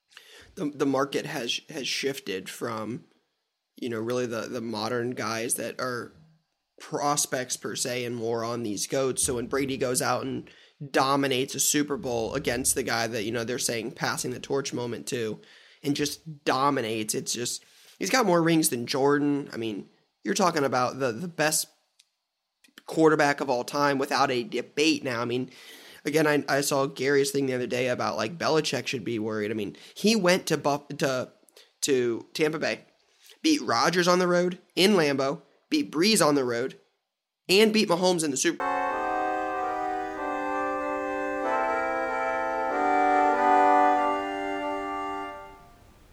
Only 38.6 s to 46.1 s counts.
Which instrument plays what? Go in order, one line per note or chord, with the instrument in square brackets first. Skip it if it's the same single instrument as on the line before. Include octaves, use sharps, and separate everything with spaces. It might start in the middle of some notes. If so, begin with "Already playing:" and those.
Already playing: [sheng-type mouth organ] C#4 F#4 A4 C5
B3 D#4 G4
B3 D#4 G4 B4
A#4
B4
D4 G4 C5
D4 G4
C4 E4 A4 B4
A#4
A4
A#4
C4 E4 A4
A4
B3 D4 G4 A#4
A4
A#4
B3 D4 G4 B4
D4 G4 F5
D4 G4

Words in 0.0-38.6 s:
the the market has has shifted from you know really the the modern guys that are prospects per se and more on these goats. So when Brady goes out and dominates a Super Bowl against the guy that you know they're saying passing the torch moment to, and just dominates, it's just he's got more rings than Jordan. I mean, you're talking about the the best quarterback of all time without a debate. Now, I mean. Again, I, I saw Gary's thing the other day about like Belichick should be worried. I mean, he went to Buff, to to Tampa Bay, beat Rodgers on the road in Lambeau, beat Brees on the road, and beat Mahomes in the Super